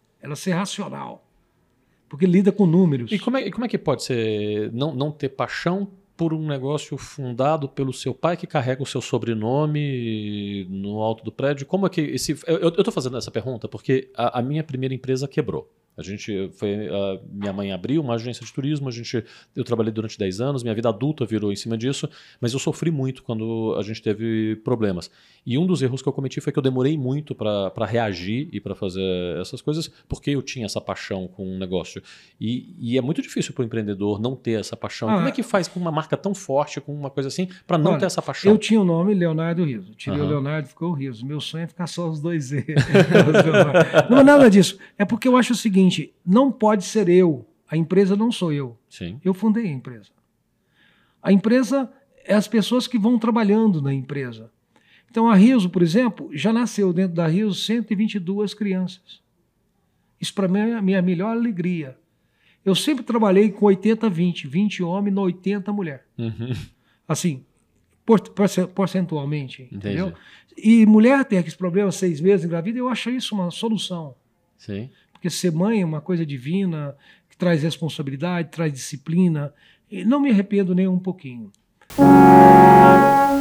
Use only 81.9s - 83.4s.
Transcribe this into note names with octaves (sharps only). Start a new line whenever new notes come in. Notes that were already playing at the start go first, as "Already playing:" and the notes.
C#2 C#3 F#3 A#3 C#4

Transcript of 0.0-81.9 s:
Ela ser racional. Porque lida com números. E como é, e como é que pode ser não, não ter paixão por um negócio fundado pelo seu pai que carrega o seu sobrenome no alto do prédio? Como é que esse. Eu estou fazendo essa pergunta porque a, a minha primeira empresa quebrou. A gente foi, a minha mãe abriu uma agência de turismo, a gente, eu trabalhei durante 10 anos, minha vida adulta virou em cima disso, mas eu sofri muito quando a gente teve problemas. E um dos erros que eu cometi foi que eu demorei muito para reagir e para fazer essas coisas, porque eu tinha essa paixão com o um negócio. E, e, é muito difícil para o empreendedor não ter essa paixão. Ah, Como é que faz com uma marca tão forte, com uma coisa assim, para não olha, ter essa paixão? Eu tinha o nome Leonardo Riso. Tirei uhum. o Leonardo, ficou o Riso. Meu sonho é ficar só os dois E. não é nada disso. É porque eu acho o seguinte seguinte: não pode ser eu. A empresa não sou eu. Sim. Eu fundei a empresa. A empresa é as pessoas que vão trabalhando na empresa. Então, a Riso, por exemplo, já nasceu dentro da Riso 122 crianças. Isso para mim é a minha melhor alegria. Eu sempre trabalhei com 80-20, 20 homem, 80 mulher. Uhum. Assim, porcentualmente, Entendi. entendeu? E mulher tem aqueles problemas seis meses engravida, eu acho isso uma solução. Sim porque ser mãe é uma coisa divina, que traz responsabilidade, traz disciplina. E não me arrependo nem um pouquinho.